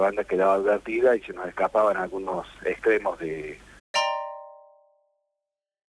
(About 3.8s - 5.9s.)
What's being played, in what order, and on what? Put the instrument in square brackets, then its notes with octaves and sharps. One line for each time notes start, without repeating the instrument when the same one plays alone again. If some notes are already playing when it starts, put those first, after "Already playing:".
[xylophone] D5 D#5 G5 A#5 C6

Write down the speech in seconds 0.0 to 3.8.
banda quedaba advertida y se nos escapaban algunos extremos de,